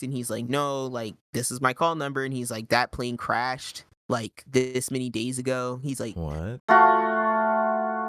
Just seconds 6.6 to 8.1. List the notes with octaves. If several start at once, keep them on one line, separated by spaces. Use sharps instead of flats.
A3 F4 F#4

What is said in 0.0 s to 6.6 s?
And he's like no like this is my call number. And he's like that plane crashed like this many days ago he's like what?